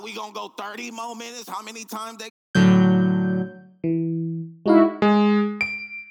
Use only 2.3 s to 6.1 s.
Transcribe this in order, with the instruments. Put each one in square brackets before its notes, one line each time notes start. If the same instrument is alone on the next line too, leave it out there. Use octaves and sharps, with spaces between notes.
[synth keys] A2 D3 F#3 G6
[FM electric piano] E3
[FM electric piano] G#3 D#4 F5 [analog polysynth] E4 F#4
[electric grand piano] G#3
D7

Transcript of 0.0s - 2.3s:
we gonna go 30 more minutes. How many times they